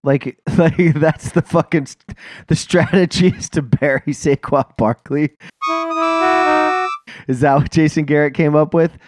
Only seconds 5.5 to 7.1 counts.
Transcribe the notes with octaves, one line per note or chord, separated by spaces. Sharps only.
C#6 D#6
E4
E4 D#6
D6 E6
F#4
D#4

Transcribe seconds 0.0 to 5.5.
Like, like that's the fucking the strategy is to bury Saquon Barkley.